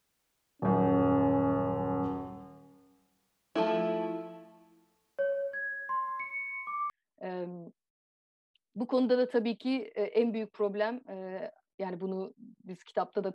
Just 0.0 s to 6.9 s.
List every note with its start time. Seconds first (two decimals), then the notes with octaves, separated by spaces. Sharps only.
0.62 D#1 F#2 C#4
3.55 F3 A3 E4
5.19 C#5
5.53 G#6
5.89 C6
6.20 C#7
6.67 D6